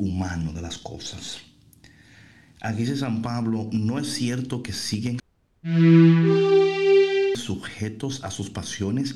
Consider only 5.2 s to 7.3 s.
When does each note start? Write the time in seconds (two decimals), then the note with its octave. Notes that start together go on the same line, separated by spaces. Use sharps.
5.63 E3
6.20 G4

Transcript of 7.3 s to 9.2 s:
sujetos a sus pasiones